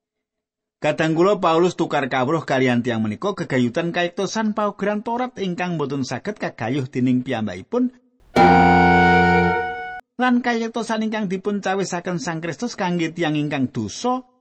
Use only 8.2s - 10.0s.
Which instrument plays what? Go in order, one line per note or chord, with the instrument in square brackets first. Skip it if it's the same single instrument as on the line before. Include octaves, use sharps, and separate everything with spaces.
[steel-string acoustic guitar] F2 [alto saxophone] A#4 [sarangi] F#5